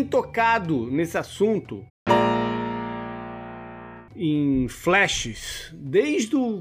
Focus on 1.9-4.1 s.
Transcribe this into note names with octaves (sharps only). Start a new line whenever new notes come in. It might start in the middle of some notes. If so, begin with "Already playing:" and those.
A#1 G#3 A#3 D5 A#5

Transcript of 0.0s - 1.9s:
tocado nesse assunto